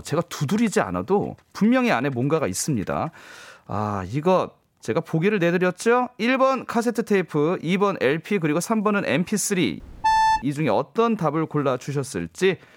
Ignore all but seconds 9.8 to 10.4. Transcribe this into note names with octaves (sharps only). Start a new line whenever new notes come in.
A5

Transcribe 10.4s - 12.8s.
이 중에 어떤 답을 골라주셨을지